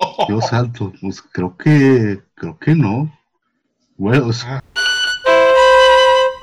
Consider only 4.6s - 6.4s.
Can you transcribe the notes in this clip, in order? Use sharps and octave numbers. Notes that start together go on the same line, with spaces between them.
F#6
E4 C5
B5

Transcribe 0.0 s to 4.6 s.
yo salto, pues creo que, creo que no. Bueno, ah.